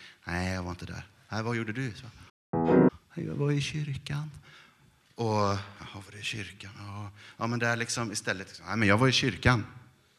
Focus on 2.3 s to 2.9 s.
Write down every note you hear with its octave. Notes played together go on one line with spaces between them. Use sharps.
E2
C3 D#3 F#3 B3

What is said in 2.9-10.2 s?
jag var i kyrkan. Och, jaha, var du i kyrkan? Ja, ja men där liksom istället, liksom, nej, men jag var i kyrkan.